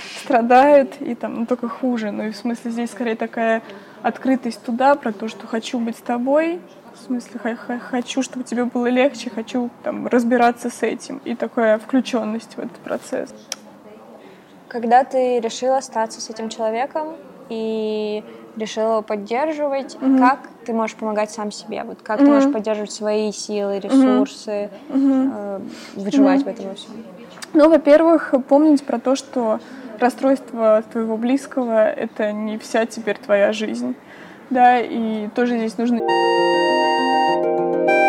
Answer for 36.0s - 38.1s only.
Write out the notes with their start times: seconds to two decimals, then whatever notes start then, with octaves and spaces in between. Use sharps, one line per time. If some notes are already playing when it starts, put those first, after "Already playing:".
Already playing: A#3 F4 G4 D#5
36.08 F3 A#5
36.23 A#4
36.38 F3
36.53 D#4
36.68 C4
36.83 C5
36.98 C4
37.13 D#4
37.28 F3
37.43 A#4
37.58 F3
37.73 D#4
37.87 G3 G5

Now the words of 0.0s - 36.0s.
страдают, и там ну, только хуже. Ну и в смысле здесь скорее такая открытость туда, про то, что хочу быть с тобой, в смысле хочу, чтобы тебе было легче, хочу там разбираться с этим, и такая включенность в этот процесс. Когда ты решила остаться с этим человеком и решила его поддерживать, mm-hmm. как ты можешь помогать сам себе? Вот как mm-hmm. ты можешь поддерживать свои силы, ресурсы, mm-hmm. э, выживать mm-hmm. в этом во всем? Ну, во-первых, помнить про то, что расстройство твоего близкого— это не вся теперь твоя жизнь. Да, и тоже здесь нужно